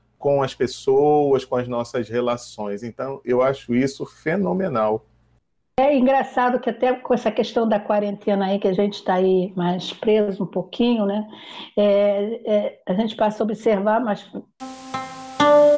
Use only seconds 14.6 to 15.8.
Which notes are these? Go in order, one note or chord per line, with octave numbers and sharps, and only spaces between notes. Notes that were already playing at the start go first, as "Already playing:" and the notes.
Already playing: C4
C4
D4